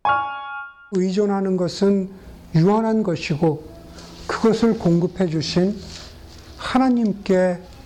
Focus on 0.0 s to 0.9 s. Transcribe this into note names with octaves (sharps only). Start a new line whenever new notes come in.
G#5 C#6 F6